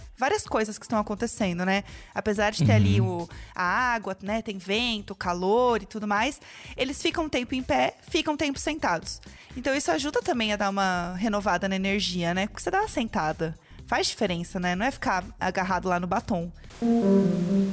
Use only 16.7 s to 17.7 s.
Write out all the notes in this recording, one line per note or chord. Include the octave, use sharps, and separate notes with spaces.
A#3
G3
F3
G3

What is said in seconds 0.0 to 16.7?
várias coisas que estão acontecendo, né? Apesar de ter ali o, a água, né? Tem vento, calor e tudo mais. Eles ficam um tempo em pé, ficam um tempo sentados. Então isso ajuda também a dar uma renovada na energia, né? Porque você dá uma sentada. Faz diferença, né? Não é ficar agarrado lá no batom.